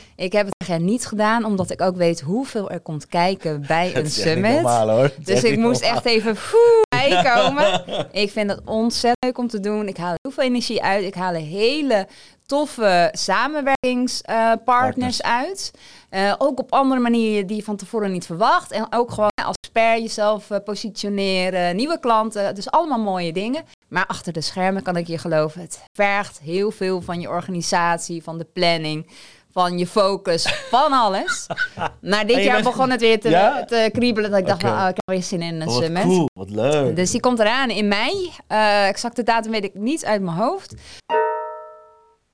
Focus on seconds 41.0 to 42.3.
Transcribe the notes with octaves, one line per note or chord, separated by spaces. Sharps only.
A4 B4 D#5 A#5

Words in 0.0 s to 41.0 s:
Ik heb het niet gedaan, omdat ik ook weet hoeveel er komt kijken bij een is echt niet summit. normaal hoor. Dus ik niet moest normaal. echt even bijkomen. ik vind het ontzettend leuk om te doen. Ik haal heel veel energie uit. Ik haal hele toffe samenwerkingspartners Partners. uit. Eh, ook op andere manieren die je van tevoren niet verwacht. En ook gewoon als expert jezelf eh, positioneren, nieuwe klanten. Dus allemaal mooie dingen. Maar achter de schermen kan ik je geloven, het vergt heel veel van je organisatie, van de planning, van je focus, van alles. Maar dit jaar bent- begon het weer te, Ja? te kriebelen. Dat ik dacht, van, oh, ik heb weer zin in een Oh, summit. cool, wat leuk. Dus die komt eraan in mei. Eh exacte datum weet ik niet uit mijn hoofd.